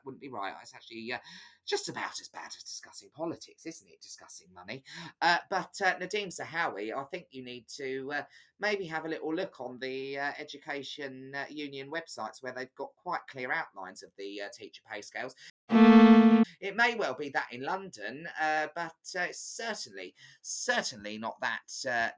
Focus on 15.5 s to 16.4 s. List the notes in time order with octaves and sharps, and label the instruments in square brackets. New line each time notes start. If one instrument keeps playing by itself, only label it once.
[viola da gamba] A3 A#3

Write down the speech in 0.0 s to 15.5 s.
wouldn't be right. It's actually just about as bad as discussing politics, isn't it? Discussing money. but Nadhim Zahawi, I think you need to maybe have a little look on the education uh, union websites where they've got quite clear outlines of the uh, teacher pay scales.